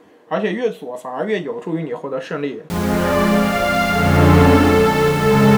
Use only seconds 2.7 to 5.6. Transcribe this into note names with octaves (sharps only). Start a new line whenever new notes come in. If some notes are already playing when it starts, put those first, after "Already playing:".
Already playing: F2 F3 G#3
D5
F5
F2 D3 F3 G#3 C#4 A4
F#2 C#3 G#3 A4